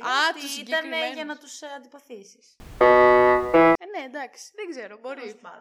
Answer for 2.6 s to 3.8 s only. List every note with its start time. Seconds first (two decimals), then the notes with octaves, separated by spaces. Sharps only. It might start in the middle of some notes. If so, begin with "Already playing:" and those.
2.81 B2
3.54 E3